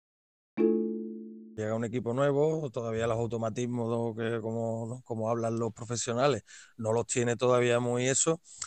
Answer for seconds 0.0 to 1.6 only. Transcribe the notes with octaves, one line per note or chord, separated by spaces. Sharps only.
A3 D4 E4 F4 A4